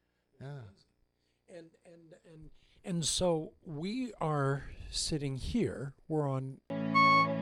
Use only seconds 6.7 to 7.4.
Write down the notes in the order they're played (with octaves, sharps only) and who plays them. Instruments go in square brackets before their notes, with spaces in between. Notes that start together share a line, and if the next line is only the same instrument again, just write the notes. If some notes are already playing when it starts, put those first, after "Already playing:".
Already playing: [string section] A2 E3 C#4
[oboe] C#6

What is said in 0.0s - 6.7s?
Yeah. And and and and so we are sitting here. We're on.